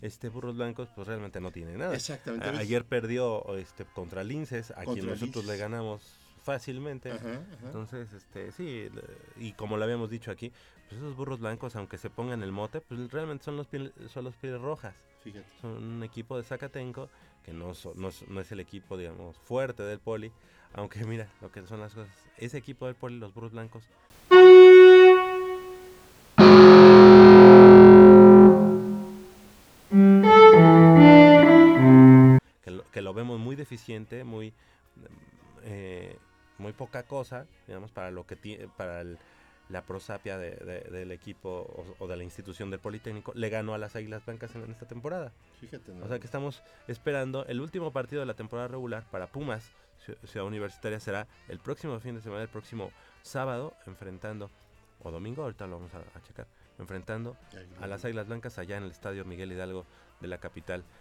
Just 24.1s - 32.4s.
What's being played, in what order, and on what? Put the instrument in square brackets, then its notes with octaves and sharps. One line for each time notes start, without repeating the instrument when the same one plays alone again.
[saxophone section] F#4
[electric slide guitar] G#3 F#4
[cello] G3
A4
E3
D4
E4
C3